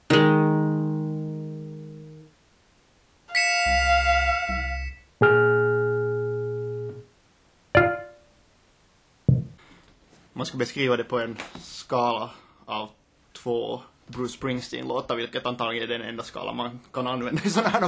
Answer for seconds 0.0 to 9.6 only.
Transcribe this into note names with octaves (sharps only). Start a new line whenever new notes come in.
D#3 G#3
F5 B6 C#7 E7
C2
C2
A#2 G#4 F6
F4 D5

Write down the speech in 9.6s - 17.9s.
man ska beskriva det på en skala av två Bruce Springsteen-låtar, vilket antagligen är den enda skala man kan använda i sådana här